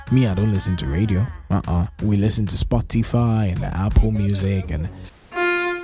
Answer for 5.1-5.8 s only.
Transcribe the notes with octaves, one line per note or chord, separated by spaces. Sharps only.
F4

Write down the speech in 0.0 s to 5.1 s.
Me, I don't listen to radio. Uh uh-uh. uh We listen to Spotify and Apple Music and